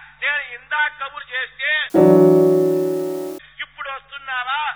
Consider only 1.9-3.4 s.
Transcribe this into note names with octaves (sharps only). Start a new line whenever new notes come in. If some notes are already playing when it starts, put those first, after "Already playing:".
E3 F#3 D4